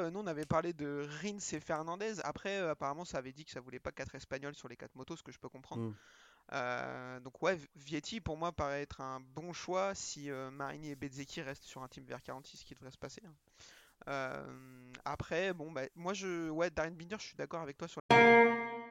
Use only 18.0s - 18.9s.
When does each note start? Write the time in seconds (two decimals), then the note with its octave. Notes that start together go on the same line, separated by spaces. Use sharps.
18.10 A#3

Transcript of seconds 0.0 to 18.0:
euh, Nous, on avait parlé de Rins et Fernandez. Après, euh, apparemment, ça avait dit que ça voulait pas quatre Espagnols sur les quatre motos, ce que je peux comprendre. Mm. Donc ouais, Vietti pour moi paraît être un bon choix si Marini et Bezzecchi restent sur un team VR46, ce qui devrait se passer. hein. Euh, après, bon, bah, moi, je, ouais, Darren Binder, je suis d'accord avec toi sur